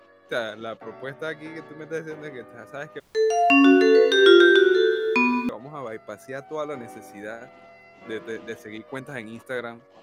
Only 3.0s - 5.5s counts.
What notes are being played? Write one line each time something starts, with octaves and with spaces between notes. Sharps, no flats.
A4
F5
C#4
F#4
A4
B4
G4
F4
G4
F#4
A4
B3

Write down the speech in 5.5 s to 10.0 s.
vamos a bypassear toda la necesidad de, de- de seguir cuentas en Instagram,